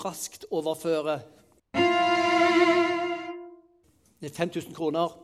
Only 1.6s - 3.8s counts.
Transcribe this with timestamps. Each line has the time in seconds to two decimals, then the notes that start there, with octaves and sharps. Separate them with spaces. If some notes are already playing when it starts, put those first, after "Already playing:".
1.75 E4 F4 F5